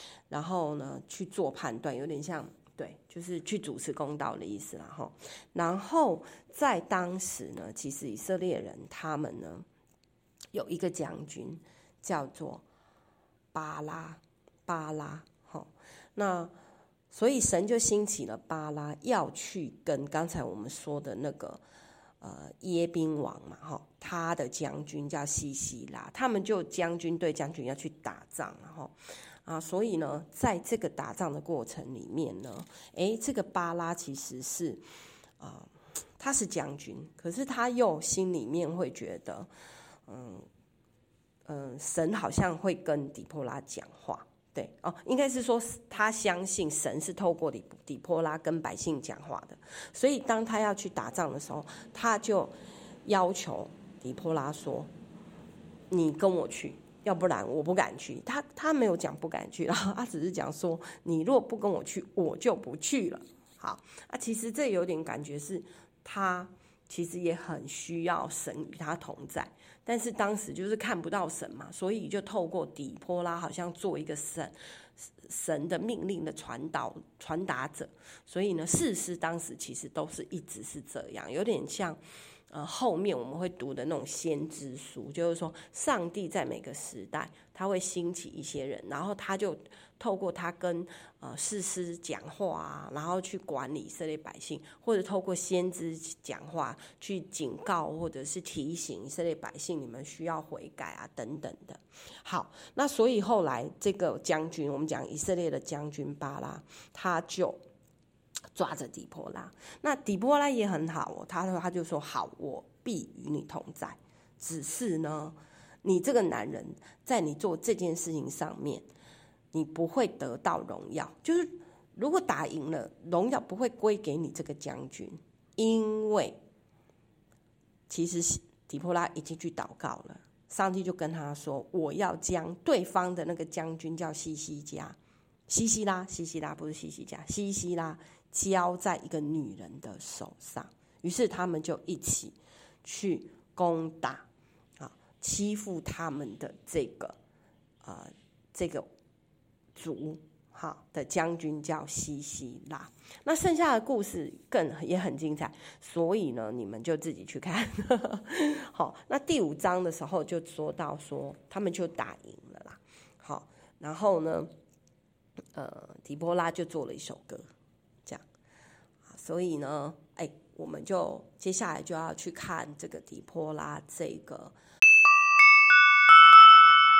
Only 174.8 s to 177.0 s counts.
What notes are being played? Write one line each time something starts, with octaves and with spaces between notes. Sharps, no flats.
E7
D6
C#7
F#6
E6
E6